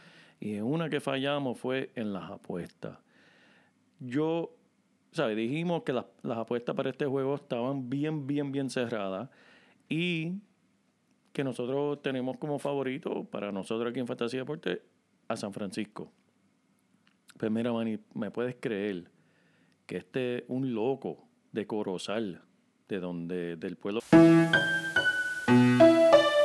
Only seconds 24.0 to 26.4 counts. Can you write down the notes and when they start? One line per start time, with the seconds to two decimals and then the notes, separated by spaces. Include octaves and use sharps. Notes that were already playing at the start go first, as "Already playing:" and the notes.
24.13 E3
24.53 G6
24.96 F#6
25.48 B2
25.80 E4
26.13 D5